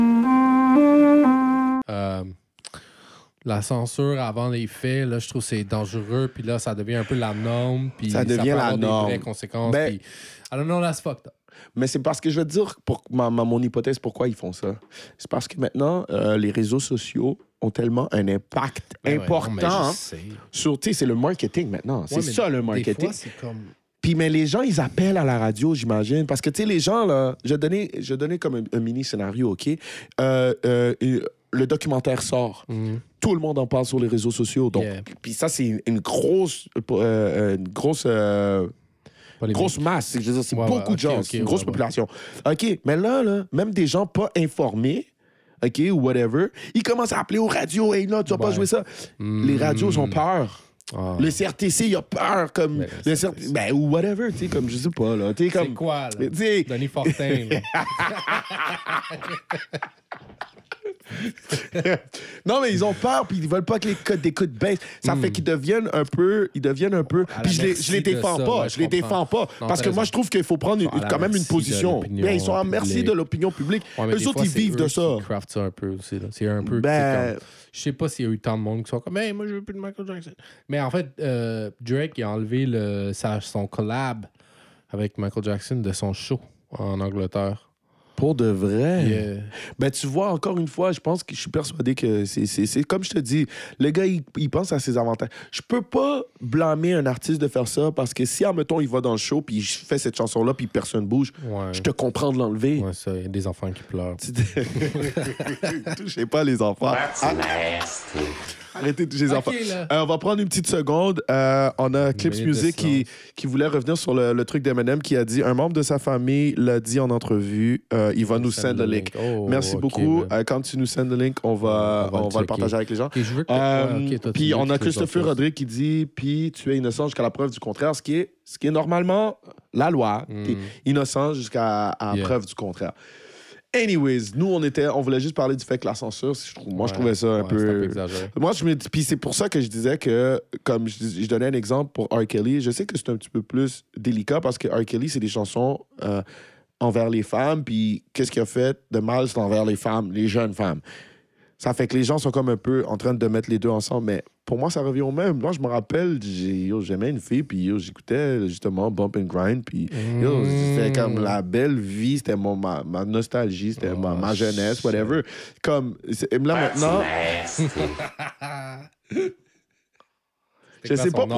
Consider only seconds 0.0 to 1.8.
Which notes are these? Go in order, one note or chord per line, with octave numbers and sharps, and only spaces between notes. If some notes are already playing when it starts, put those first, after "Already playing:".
Already playing: A#3
C4
D4
C4